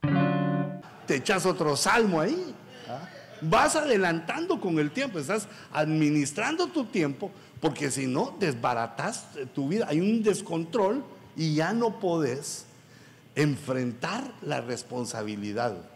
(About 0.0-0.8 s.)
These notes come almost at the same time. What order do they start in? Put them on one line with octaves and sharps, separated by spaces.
D3 C#4 F#3 F4 D4